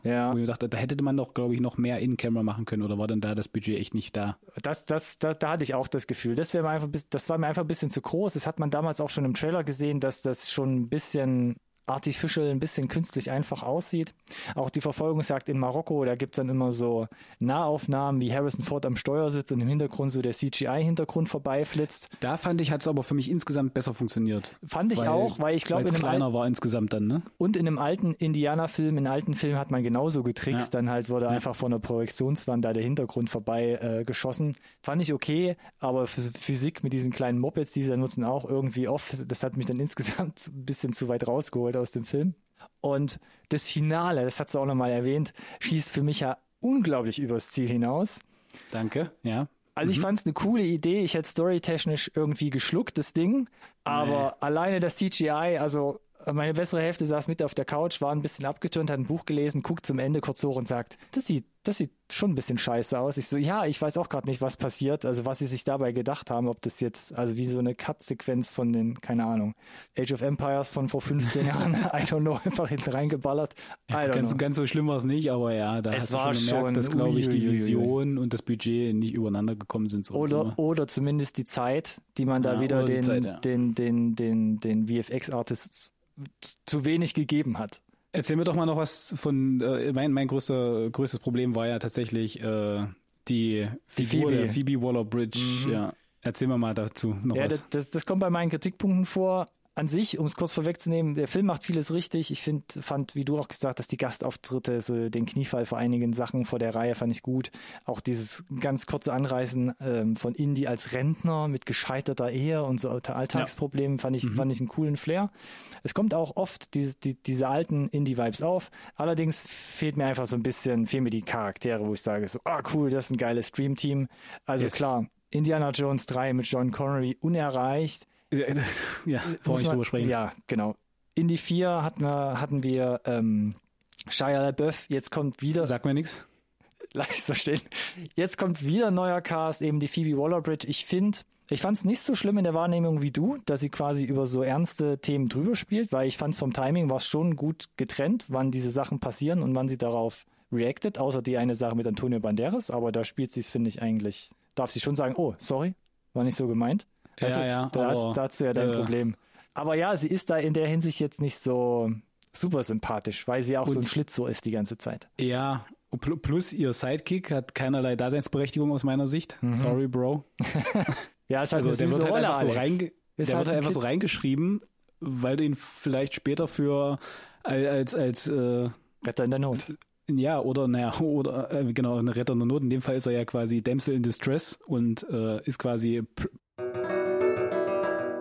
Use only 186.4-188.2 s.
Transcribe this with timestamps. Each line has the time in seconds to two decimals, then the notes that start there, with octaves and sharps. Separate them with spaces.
186.58 B2
186.74 B2
186.84 E4
186.89 G3 F#4
187.05 G3
187.20 B2 A4
187.36 B2
187.51 G3 E4
187.67 G3
187.83 B2 E4
187.98 B2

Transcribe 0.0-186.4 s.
Ja. Wo ich mir dachte, da hätte man doch, glaube ich, noch mehr In-Camera machen können oder war denn da das Budget echt nicht da? Das, das, da, da hatte ich auch das Gefühl. Das, wäre mir einfach, das war mir einfach ein bisschen zu groß. Das hat man damals auch schon im Trailer gesehen, dass das schon ein bisschen artificial, ein bisschen künstlich einfach aussieht. Auch die Verfolgungsjagd in Marokko, da gibt's dann immer so Nahaufnahmen, wie Harrison Ford am Steuer sitzt und im Hintergrund so der CGI-Hintergrund vorbeiflitzt. Da fand ich, hat es aber für mich insgesamt besser funktioniert. Fand ich auch, weil ich glaube, weil kleiner war insgesamt dann, ne? und in einem alten Indianer-Film, in alten Film hat man genauso getrickst, Ja. dann halt wurde einfach von der Projektionswand da der Hintergrund vorbei äh, geschossen. Fand ich okay, aber Phys- Physik mit diesen kleinen Mopeds, die sie da nutzen, auch irgendwie off. Das hat mich dann insgesamt ein bisschen zu weit rausgeholt aus dem Film. Und das Finale, das hat sie auch nochmal erwähnt, schießt für mich ja unglaublich übers Ziel hinaus. Danke, ja. Also ich fand es eine coole Idee. Ich hätte storytechnisch irgendwie geschluckt, das Ding. Aber alleine das CGI, also meine bessere Hälfte saß mit auf der Couch, war ein bisschen abgeturnt, hat ein Buch gelesen, guckt zum Ende kurz hoch und sagt, das sieht, das sieht schon ein bisschen scheiße aus. Ich so, ja, ich weiß auch gerade nicht, was passiert, also was sie sich dabei gedacht haben, ob das jetzt, also wie so eine Cut-Sequenz von den, keine Ahnung, Age of Empires von vor 15 Jahren, I don't know, einfach hinten reingeballert. I don't Ganz, know. ganz so schlimm war es nicht, aber ja, da Es hast du war schon gemerkt, schon- dass, glaube ich, die. Vision und das Budget nicht übereinander gekommen sind. So Oder, so. oder zumindest die Zeit, die man da Ja, wieder den, Zeit, ja. den, den, den, den VFX-Artists zu wenig gegeben hat. Erzähl mir doch mal noch was von, äh, mein, mein größter, größtes Problem war ja tatsächlich äh, die Figur Phoebe. der Phoebe Waller-Bridge. Ja. Erzähl mir mal dazu noch Ja, was. das, das kommt bei meinen Kritikpunkten vor. An sich, um es kurz vorwegzunehmen, der Film macht vieles richtig. Ich find, fand, wie du auch gesagt hast, die Gastauftritte, so den Kniefall vor einigen Sachen vor der Reihe fand ich gut. Auch dieses ganz kurze Anreißen ähm, von Indy als Rentner mit gescheiterter Ehe und so Alltagsproblemen fand ich, fand ich einen coolen Flair. Es kommt auch oft diese, die, diese alten Indie-Vibes auf. Allerdings fehlt mir einfach so ein bisschen, fehlen mir die Charaktere, wo ich sage so, ah cool, das ist ein geiles Stream-Team. Also Yes. klar, Indiana Jones 3 mit John Connery unerreicht. Ja, brauche ich drüber sprechen. Ja, genau. In die 4 hatten wir, hatten wir ähm, Shia LaBeouf, jetzt kommt wieder, Sag mir nichts. leise stehen, jetzt kommt wieder ein neuer Cast, eben die Phoebe Waller-Bridge. Ich finde, ich fand es nicht so schlimm in der Wahrnehmung wie du, dass sie quasi über so ernste Themen drüber spielt, weil ich fand es vom Timing war es schon gut getrennt, wann diese Sachen passieren und wann sie darauf reacted, außer die eine Sache mit Antonio Banderas, aber da spielt sie es, finde ich, eigentlich, darf sie schon sagen, oh, sorry, war nicht so gemeint. Ja, Weißt du, ja, Da, aber, hast, da hast du ja dein äh, Problem. Aber ja, sie ist da in der Hinsicht jetzt nicht so super sympathisch, weil sie auch so ein Und- Schlitzohr ist die ganze Zeit. Ja, und pl- plus ihr Sidekick hat keinerlei Daseinsberechtigung aus meiner Sicht. Mhm. Sorry, Bro. Ja, ist halt Also eine der wird halt Rolle, einfach so reinge Ist der halt wird halt ein einfach so reingeschrieben, weil du ihn vielleicht später für als als äh, Retter in der Not. Ja oder naja oder äh, genau eine Retter nur Not. In dem Fall ist er ja quasi Damsel in Distress und äh, ist quasi P